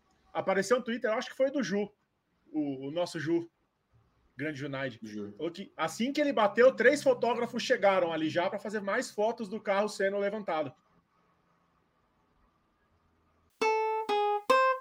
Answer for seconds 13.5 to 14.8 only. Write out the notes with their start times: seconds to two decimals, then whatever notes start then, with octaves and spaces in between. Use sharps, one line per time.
13.61 A4
14.09 G#4
14.50 C5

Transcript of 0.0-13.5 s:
Apareceu no Twitter, acho que foi do Ju, o, o nosso Ju, grande Junaid. Assim que ele bateu, três fotógrafos chegaram ali já para fazer mais fotos do carro sendo levantado.